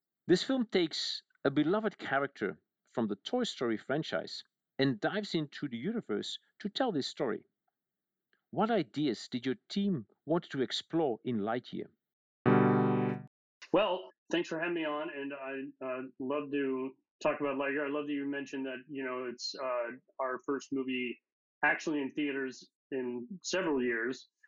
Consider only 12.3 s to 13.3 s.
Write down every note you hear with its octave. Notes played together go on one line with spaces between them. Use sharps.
B2 D3 G3